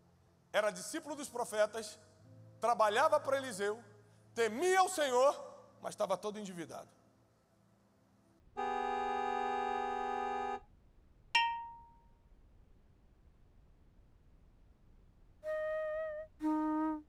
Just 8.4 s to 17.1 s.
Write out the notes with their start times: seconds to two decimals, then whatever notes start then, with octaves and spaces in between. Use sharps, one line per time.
8.57 B3 G4 G#4
11.35 A#5 A#6 D7 E7 F7 G7
15.44 D#5
16.41 D#4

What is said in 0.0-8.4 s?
era discípulo dos profetas, trabalhava para Eliseu, temia o Senhor, mas estava todo endividado.